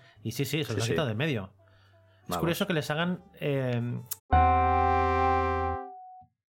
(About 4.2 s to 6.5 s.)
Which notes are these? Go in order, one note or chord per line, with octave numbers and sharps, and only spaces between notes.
E2 C4 G4 F#5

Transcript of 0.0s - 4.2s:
Mm. Y sí, sí, se los sí, de medio. Es curioso que les hagan eh,